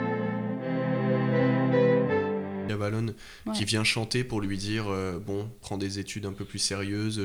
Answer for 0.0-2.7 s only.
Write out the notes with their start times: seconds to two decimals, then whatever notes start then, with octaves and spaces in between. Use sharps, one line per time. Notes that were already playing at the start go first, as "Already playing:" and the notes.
Already playing: A#2 F3 G#3 C4 A4
0.57 C3 E3 G#3 C4
1.34 B4
1.71 B4
2.08 G2 D3 G3 A4